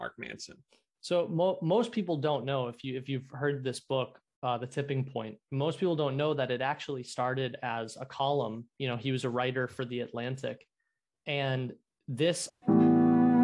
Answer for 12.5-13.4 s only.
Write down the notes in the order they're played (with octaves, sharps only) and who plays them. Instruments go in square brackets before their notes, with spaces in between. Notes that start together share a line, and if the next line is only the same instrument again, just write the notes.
[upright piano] A2 E3 G3 [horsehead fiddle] B3